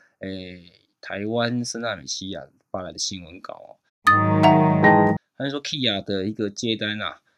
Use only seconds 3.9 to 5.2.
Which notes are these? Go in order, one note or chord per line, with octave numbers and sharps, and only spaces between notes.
G#2 D#3 F#3 D#6 A6
E5 F#5 A#5
E3 G#3 D#4 G5 A5 A#6